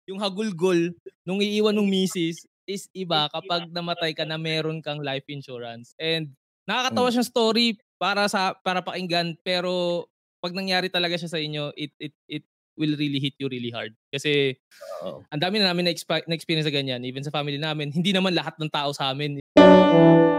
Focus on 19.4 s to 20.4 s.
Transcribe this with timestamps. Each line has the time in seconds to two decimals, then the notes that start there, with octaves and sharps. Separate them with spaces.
19.57 F#3 D4
19.91 E3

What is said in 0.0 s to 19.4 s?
yung hagulgol nung iiwan ng misis is iba kapag namatay ka na meron kang life insurance. And nakakatawa Mm. siyang story para sa para pakinggan pero pag nangyari talaga siya sa inyo, it it it will really hit you really hard. Kasi Oo. ang dami na namin na-exp- na-experience na ganyan. Even sa family namin, hindi naman lahat ng tao sa amin